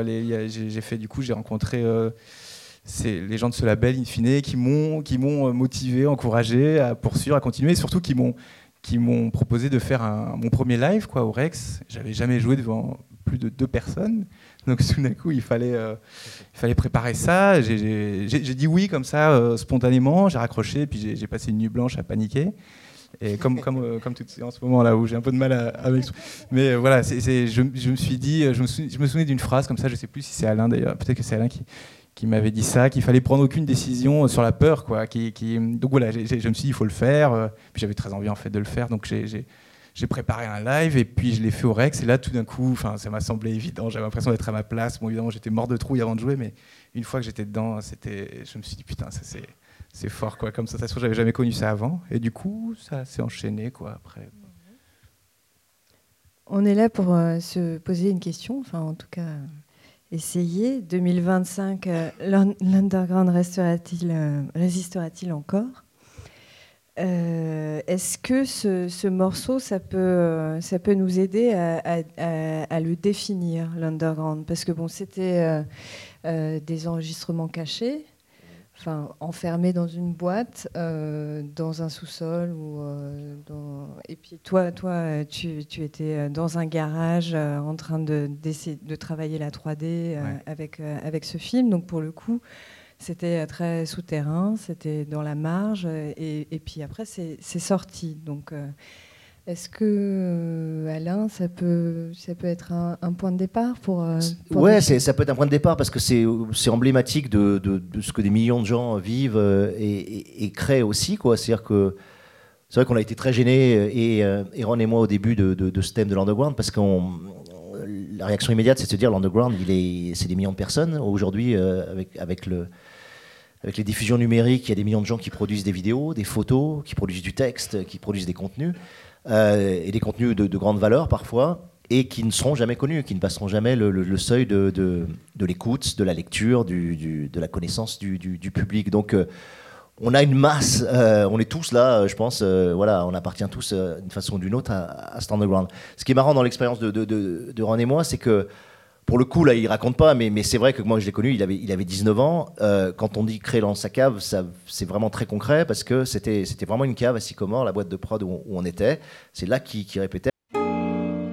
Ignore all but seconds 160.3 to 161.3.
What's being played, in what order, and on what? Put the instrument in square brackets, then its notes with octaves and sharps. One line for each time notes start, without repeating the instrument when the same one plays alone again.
[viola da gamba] F2 A#3 [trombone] D4 [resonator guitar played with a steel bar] G#4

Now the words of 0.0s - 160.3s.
J'ai fait du coup, j'ai rencontré euh, les gens de ce label In fine qui m'ont euh, motivé, encouragé à poursuivre, à continuer, et surtout qui m'ont proposé de faire mon premier live quoi au Rex. J'avais jamais joué devant plus de deux personnes, donc tout d'un coup il fallait euh, préparer ça. J'ai- dit oui comme ça, spontanément. J'ai raccroché, puis j'ai passé une nuit blanche à paniquer. Et comme, comme, euh, comme en ce moment là où j'ai un peu de mal à, avec. Mais euh, voilà, c'est c'est- je, je me suis dit, euh, je me, sou- je me souvenais d'une phrase comme ça, je sais plus si c'est Alain d'ailleurs, peut-être que c'est Alain qui, qui m'avait dit ça, qu'il fallait prendre aucune décision sur la peur. Quoi, donc voilà, je me suis dit, il faut le faire. euh, j'avais très envie en fait de le faire, donc j'ai- préparé un live et puis je l'ai fait au Rex. Et là, tout d'un coup, ça m'a semblé évident. J'avais l'impression d'être à ma place. Bon, évidemment, j'étais mort de trouille avant de jouer, mais une fois que j'étais dedans, je me suis dit putain, ça c'est, c'est fort quoi. Comme sensation, j'avais jamais connu ça avant. Et du coup, ça s'est enchaîné quoi après. On est là pour euh, se poser une question, enfin en tout cas euh, essayer. 2025, euh, l'un- l'underground restera-t-il, résistera-t-il encore? Est-ce que ce, ce morceau, ça peut, ça peut nous aider à, à- le définir, l'underground? Parce que bon, c'était des enregistrements cachés, enfin enfermés dans une boîte, euh, dans un sous-sol ou euh, dans... et puis toi, toi, tu, tu étais euh, dans un garage euh, en train de de travailler la 3D euh, Ouais. avec avec ce film. Donc pour le coup, C'était très souterrain, c'était dans la marge, et, et puis après, c'est sorti. Donc, est-ce que, euh, Alain, ça peut, ça peut être un, point de départ pour. Euh, ouais, ça peut être un point de départ parce que c'est emblématique de, de, ce que des millions de gens vivent euh, et, créent aussi. C'est-à-dire que. C'est vrai qu'on a été très gênés, et, et, Ron et moi, au début de, de ce thème de l'underground, parce que la réaction immédiate, c'est de se dire l'underground, c'est des millions de personnes. Aujourd'hui, avec, avec, le, avec les diffusions numériques, il y a des millions de gens qui produisent des vidéos, des photos, qui produisent du texte, qui produisent des contenus. Euh, et des contenus de, grande valeur parfois, et qui ne seront jamais connus, qui ne passeront jamais le, seuil de, l'écoute, de la lecture, de la connaissance du, public. Donc euh, on a une masse, euh, on est tous là, je pense, voilà, on appartient tous d'une façon ou d'une autre à, à cet underground. Ce qui est marrant dans l'expérience de, Ron et moi, c'est que pour le coup, là, il raconte pas, mais, c'est vrai que moi, je l'ai connu, il avait, il avait 19 ans. Euh, quand on dit créer dans sa cave, c'est vraiment très concret parce que c'était, vraiment une cave à Sycomore, la boîte de prod où on, était. C'est là qui, qui répétait.